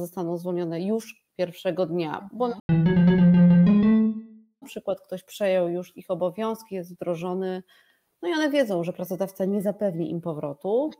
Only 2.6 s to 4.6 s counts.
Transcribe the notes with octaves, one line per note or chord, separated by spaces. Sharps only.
E3
F#3
F3
F#3
F3
F3
F3
G#3
A3